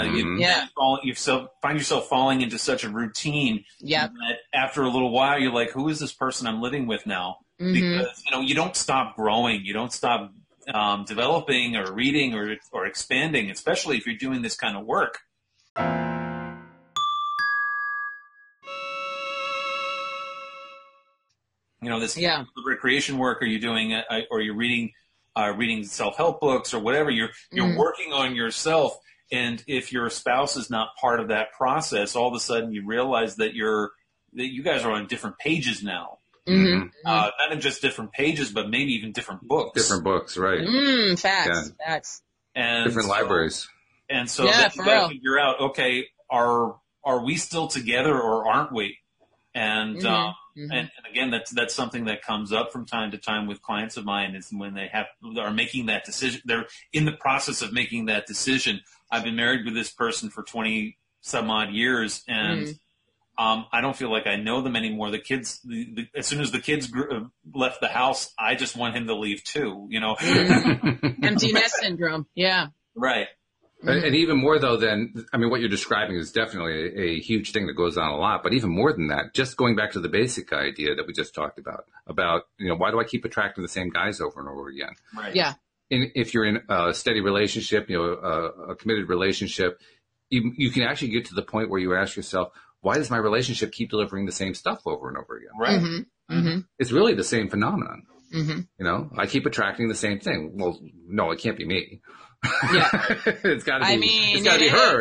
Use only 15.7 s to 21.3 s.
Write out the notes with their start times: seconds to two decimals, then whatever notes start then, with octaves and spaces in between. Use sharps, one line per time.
15.76 E2 A#2 C4 E5 F5 E6
16.96 D6
17.39 G#6
18.64 C#5 E6